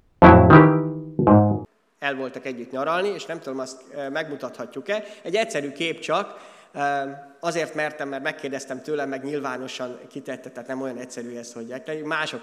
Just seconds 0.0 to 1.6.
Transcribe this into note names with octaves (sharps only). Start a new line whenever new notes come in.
F2 A2 F#3 E4
D#3 E3 G4
G#2